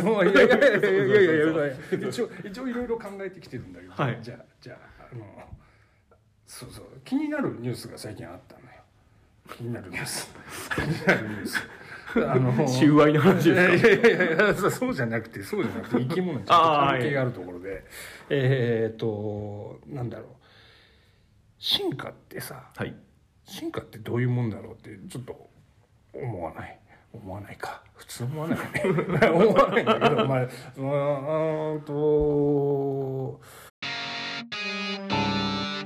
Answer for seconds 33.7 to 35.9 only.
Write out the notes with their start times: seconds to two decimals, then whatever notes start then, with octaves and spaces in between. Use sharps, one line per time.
33.83 C#3 A#3
34.53 G3 G#3 G#4
35.10 C#2 G#2 D3 A5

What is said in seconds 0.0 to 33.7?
のいやいやいやいやいやいやいや一応、一応いろいろ考えてきてるんだけど、はい。じゃあ、じゃあ、あの、そうそう、気になるニュースが最近あったのよ。気になるニュース。気になるニュース。あの、収賄の話ですか？いやいやいやそうじゃなくてそうじゃなくて生き物にちょっと関係があるところで。えーっとなんだろう進化ってさはい。進化ってどういうもんだろうってちょっと思わない？思わないか。普通思わないよね。思わないんだけどまあうーんと